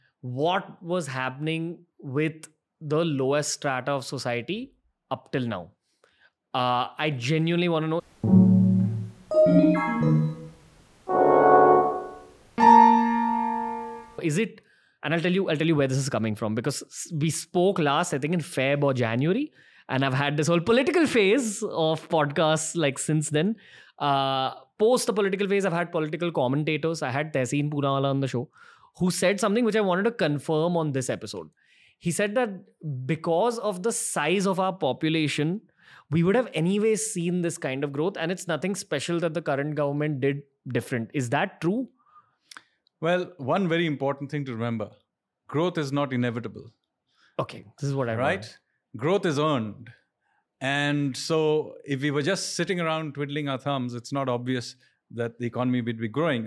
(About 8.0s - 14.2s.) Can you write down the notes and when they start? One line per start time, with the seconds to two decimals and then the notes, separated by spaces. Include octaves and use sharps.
8.24 A2 F#3
9.31 F4 D#5
9.46 F3 C#4 D4 D#5
9.59 D#4
9.74 G#5 A#5 C#6 E6 G#6 C7
9.87 A#3
10.01 D#3 B4
11.09 G#1 D2 C#3 F#4
12.58 A#3 A5 A#5